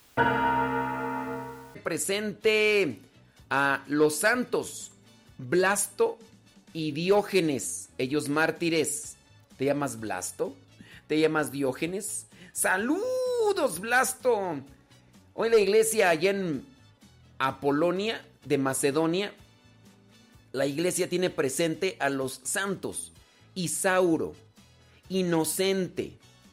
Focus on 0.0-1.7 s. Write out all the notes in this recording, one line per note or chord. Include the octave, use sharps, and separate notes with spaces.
C2 A3 A#4 A#5 F#6 G#6